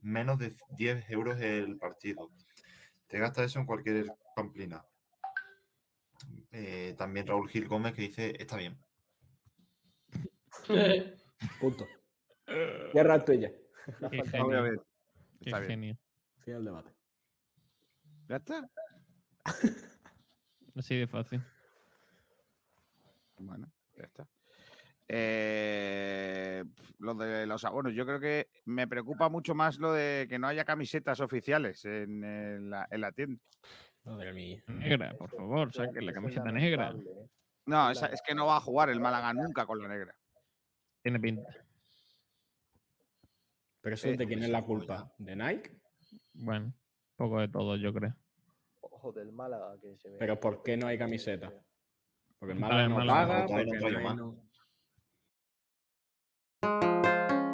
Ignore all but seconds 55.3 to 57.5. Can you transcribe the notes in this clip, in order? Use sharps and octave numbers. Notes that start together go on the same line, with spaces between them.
G#3
F3
F4 C5
C#4